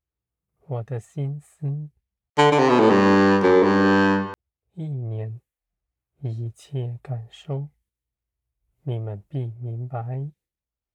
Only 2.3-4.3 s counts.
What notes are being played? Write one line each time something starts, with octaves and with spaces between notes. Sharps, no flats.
D3
D3
C3
B2
A2
G2
F#2
G2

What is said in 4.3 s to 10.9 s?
意念、一切感受，你们必明白。